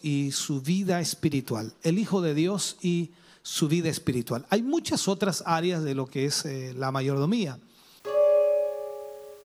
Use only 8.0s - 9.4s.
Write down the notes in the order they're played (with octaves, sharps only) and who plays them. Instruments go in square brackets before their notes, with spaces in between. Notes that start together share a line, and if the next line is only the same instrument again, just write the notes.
[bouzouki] G#4 C#5 D5